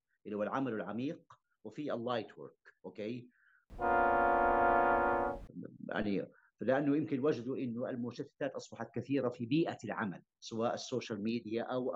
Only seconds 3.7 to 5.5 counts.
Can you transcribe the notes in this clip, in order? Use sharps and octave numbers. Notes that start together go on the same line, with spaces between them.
A#3 B3 C#4 D4 F4